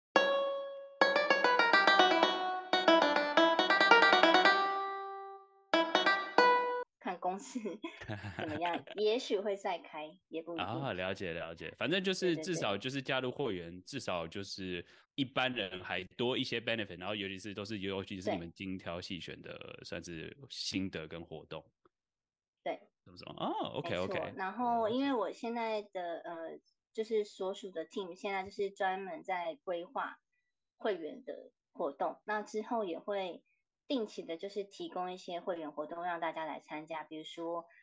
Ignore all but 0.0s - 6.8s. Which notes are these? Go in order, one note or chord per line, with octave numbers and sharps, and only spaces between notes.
C#5
C#5
D5
C#5
B4
A#4
G4
G4
F#4
E4
F#4
F#4
E4
D4
D4
E4
F#4
G4
G4
A#4
G4
F#4
E4
F#4
G4
E4
F#4
G4
B4